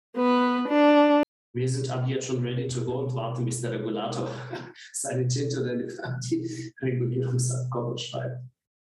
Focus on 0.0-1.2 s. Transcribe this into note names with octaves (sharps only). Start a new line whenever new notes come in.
B3 B4
D4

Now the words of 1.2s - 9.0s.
Wir sind ab jetzt schon ready to go und warten, bis der Regulator seine Tinte die Regulierungsabkommen schreibt.